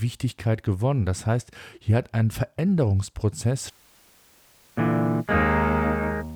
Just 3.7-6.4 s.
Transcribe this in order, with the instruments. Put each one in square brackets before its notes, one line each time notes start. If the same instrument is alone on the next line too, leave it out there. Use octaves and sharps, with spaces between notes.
[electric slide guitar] A#2 D3 E3
[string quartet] D#2 [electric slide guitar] G#3 A#3 D#4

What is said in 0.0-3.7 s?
Wichtigkeit gewonnen. Das heißt, hier hat ein Veränderungsprozess